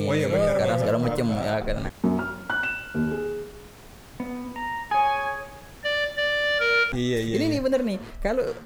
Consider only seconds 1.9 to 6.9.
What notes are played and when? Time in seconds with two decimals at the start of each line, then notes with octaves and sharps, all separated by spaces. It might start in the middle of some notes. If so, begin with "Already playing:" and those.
2.04 F#2
2.19 F6
2.50 F#6
2.63 E7
2.94 D#2
3.11 G#4
4.20 B3
4.56 A#5
4.91 G#4 C#5 G#5
5.84 D5
6.17 D5
6.60 A#4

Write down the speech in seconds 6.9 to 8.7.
Iya, iya, Ini iya. nih bener nih. Kalau